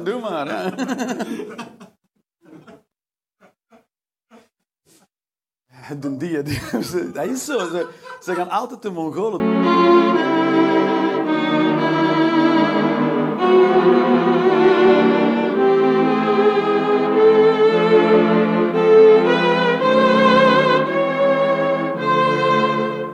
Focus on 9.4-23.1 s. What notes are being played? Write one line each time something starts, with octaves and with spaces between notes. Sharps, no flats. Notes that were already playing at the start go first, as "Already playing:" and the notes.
Already playing: F#3 A3 C#4
F4
D3 G3 C4 E4
D#3 F#3 A#3 D4 D#4
E4
D#3 G#3 B3 D4
F3 G#3 B3 F#4
F#4
E3 G3 A#3 D4
E3 A3 C4 G4
G#4
E3 G#3 C4
A4
F3 A3 D4
F3 G#3 C4 A4
B4
D#3 F#3 A3 C#4 C5
E3 G#3 C4 C#5
D3 F3 A3 C5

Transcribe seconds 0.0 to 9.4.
doe maar. Hè. De die, die, dat is zo. Ze, ze gaan altijd de Mongolen